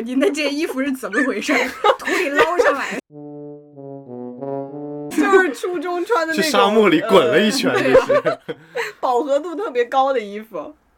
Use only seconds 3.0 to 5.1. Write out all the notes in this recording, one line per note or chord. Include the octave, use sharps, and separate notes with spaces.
D3
C#3
B2
C#3
D3